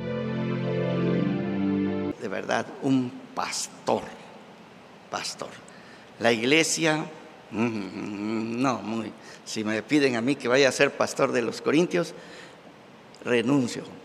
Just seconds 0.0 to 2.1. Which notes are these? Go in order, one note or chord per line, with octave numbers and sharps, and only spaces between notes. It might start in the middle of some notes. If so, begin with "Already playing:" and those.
Already playing: F2 C3 F3 A3 B4 D5
A4 C5
F4 A4
E4 G4
G2 D3 G3 D4 F4
F4 A4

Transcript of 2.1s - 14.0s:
de verdad un pastor, pastor. La iglesia, mm, no, muy, si me piden a mí que vaya a ser pastor de los Corintios, renuncio,